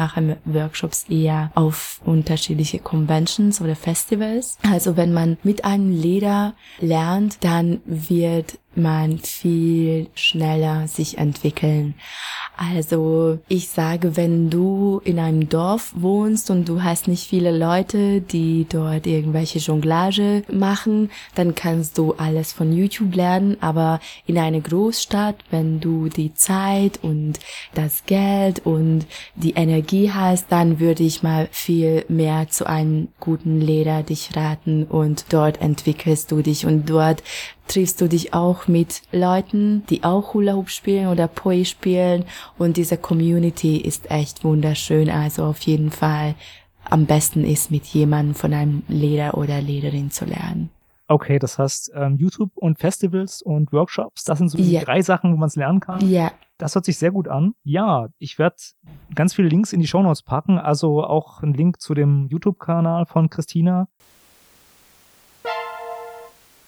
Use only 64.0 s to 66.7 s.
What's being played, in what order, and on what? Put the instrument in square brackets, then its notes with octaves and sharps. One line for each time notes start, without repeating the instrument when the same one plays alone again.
[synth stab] A#4 E5 F5 A5 C6